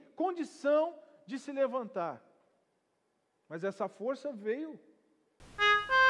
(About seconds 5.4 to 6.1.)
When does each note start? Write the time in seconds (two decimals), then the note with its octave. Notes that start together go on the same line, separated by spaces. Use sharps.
5.59 G#4
5.90 C5